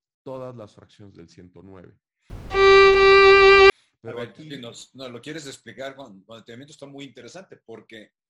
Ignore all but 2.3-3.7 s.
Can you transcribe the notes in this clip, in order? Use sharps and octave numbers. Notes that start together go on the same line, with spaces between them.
G4
G4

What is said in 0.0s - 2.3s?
todas las fracciones del 109.